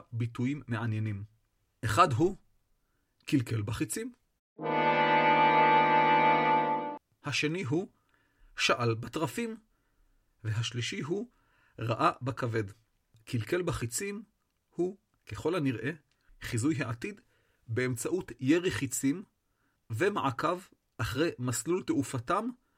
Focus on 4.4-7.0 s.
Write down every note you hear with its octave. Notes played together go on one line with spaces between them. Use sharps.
D#3 F3 G#3 A#3 B3 D4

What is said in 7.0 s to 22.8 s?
השני הוא שאל בתרפים, והשלישי הוא ראה בכבד. קלקל בחיצים הוא, ככל הנראה, חיזוי העתיד באמצעות ירי חיצים ומעקב אחרי מסלול תעופתם